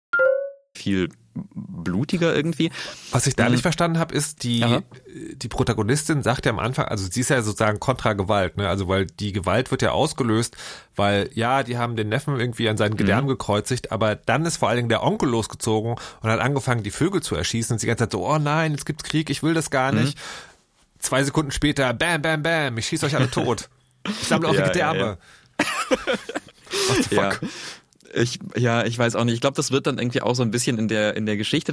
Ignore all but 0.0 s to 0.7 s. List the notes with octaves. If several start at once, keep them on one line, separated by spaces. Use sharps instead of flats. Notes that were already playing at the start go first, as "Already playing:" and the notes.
F6
C5
C#5